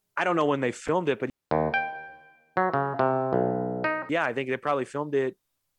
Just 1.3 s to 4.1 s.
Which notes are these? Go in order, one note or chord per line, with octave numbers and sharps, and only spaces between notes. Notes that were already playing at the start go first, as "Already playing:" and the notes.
D#2
G5
F#3
C#3
C3
B1
D#4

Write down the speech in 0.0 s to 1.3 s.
I don't know when they filmed it, but